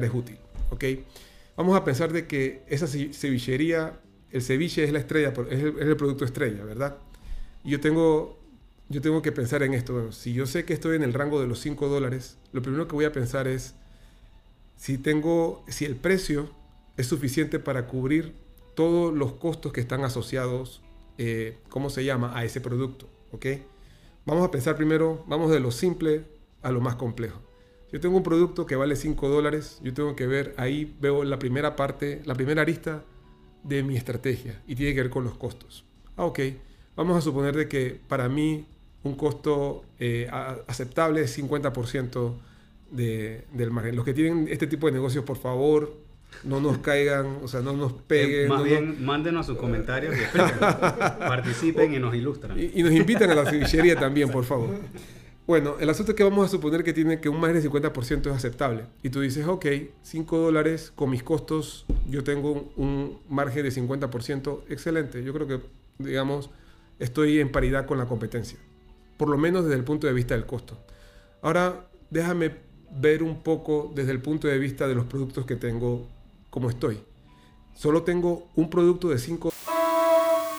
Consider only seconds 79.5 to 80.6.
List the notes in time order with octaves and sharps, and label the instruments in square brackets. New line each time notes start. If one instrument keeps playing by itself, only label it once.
[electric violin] D#4 C#6 [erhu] E4 [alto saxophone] E5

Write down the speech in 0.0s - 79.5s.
es útil, ¿ok? Vamos a pensar de que esa cevichería, el ceviche es la estrella, es el, es el producto estrella, ¿verdad? Y yo tengo, yo tengo que pensar en esto. Bueno, si yo sé que estoy en el rango de los 5 dólares, lo primero que voy a pensar es si tengo, si el precio es suficiente para cubrir todos los costos que están asociados, eh, ¿cómo se llama?, a ese producto, ¿ok? Vamos a pensar primero, vamos de lo simple a lo más complejo. Yo tengo un producto que vale 5 dólares, yo tengo que ver, ahí veo la primera parte, la primera arista de mi estrategia y tiene que ver con los costos. Ah, ok, vamos a suponer de que para mí un costo eh, aceptable es 50% de, del margen. Los que tienen este tipo de negocios, por favor, no nos caigan, o sea, no nos peguen. más bien, mándenos sus comentarios y participen y nos ilustran. Y, nos invitan a la cevichería también, por favor. Bueno, el asunto es que vamos a suponer que tiene que un margen de 50% es aceptable. Y tú dices, ok, 5 dólares con mis costos, yo tengo un margen de 50%, excelente. Yo creo que, digamos, estoy en paridad con la competencia. Por lo menos desde el punto de vista del costo. Ahora, déjame ver un poco desde el punto de vista de los productos que tengo como estoy. ¿Solo tengo un producto de 5